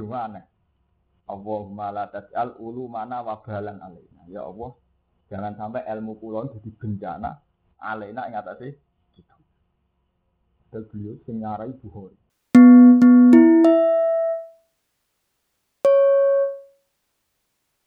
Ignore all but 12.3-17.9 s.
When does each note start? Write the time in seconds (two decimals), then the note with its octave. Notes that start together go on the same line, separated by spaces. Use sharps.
12.55 B3
13.02 B3
13.33 E4
13.65 E5
15.85 C#5